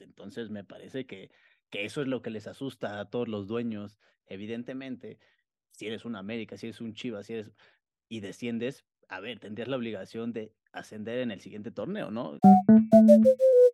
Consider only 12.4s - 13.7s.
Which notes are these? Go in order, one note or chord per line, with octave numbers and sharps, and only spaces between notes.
G3 F#5
A3
A3 E5
D5
C5
C5
B4